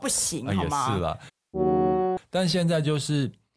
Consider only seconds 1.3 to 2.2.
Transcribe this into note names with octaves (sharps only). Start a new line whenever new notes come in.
D#2 C#3 F#3